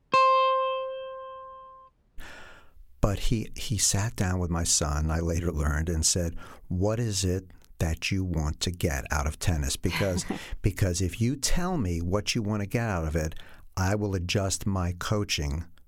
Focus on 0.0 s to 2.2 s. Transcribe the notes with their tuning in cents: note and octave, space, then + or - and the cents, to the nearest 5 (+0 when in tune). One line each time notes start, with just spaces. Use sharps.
C5 +10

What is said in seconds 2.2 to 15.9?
Mm-hmm. But he, he sat down with my son, I later learned, and said, What is it that you want to get out of tennis? Because, because if you tell me what you want to get out of it, I will adjust my coaching